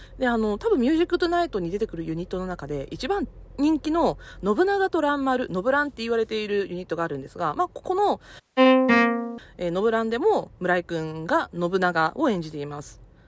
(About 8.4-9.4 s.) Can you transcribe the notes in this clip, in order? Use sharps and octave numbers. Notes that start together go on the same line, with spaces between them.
C4
A#3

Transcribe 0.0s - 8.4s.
で、あの、多分ミュージックトゥナイトに出てくるユニットの中で一番人気の信長と蘭丸、ノブランって言われているユニットがあるんですが、まあ、ここの、